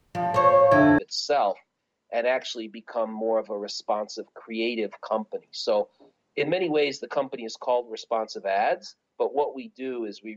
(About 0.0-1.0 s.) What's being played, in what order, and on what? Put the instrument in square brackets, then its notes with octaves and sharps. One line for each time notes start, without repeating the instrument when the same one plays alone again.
[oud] F3
C5 C#5
F2 D3 E4